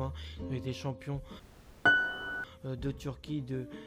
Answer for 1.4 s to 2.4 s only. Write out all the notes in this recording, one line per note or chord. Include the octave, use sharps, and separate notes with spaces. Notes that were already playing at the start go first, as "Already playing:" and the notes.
F#6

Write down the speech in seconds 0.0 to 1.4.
Hein, ils ont été champions